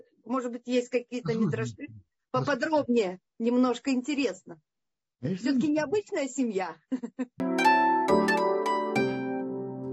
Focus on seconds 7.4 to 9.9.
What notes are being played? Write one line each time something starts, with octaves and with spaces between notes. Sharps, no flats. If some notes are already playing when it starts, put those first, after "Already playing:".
Already playing: F#3 C4 E4
G5
A5
F#3 A3 D4 G4 B5
A5
B5
B5
C3 G3 C4 G5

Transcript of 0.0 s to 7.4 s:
может быть, есть какие-то недроши? Поподробнее, немножко интересно. Все-таки необычная семья.